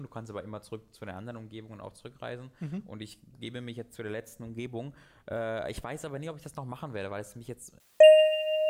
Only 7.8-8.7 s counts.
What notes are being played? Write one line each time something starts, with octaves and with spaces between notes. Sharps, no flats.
D#5 F7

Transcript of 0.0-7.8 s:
Du kannst aber immer zurück zu den anderen Umgebungen auch zurückreisen. Mhm. Und ich gebe mich jetzt zu der letzten Umgebung. Äh, ich weiß aber nie, ob ich das noch machen werde, weil es mich jetzt